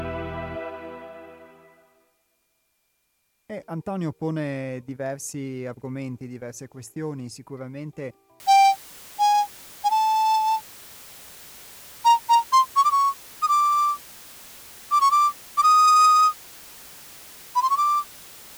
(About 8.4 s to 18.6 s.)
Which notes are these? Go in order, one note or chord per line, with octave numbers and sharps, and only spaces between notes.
G5
G#5
G#5
A5
A#5
A#5
C6
C#6
D6
C#6
D#6
D6
D6
C#6
D6
D6
D#6
B5
C6
C#6
D6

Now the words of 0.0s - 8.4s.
E Antonio pone diversi argomenti, diverse questioni, sicuramente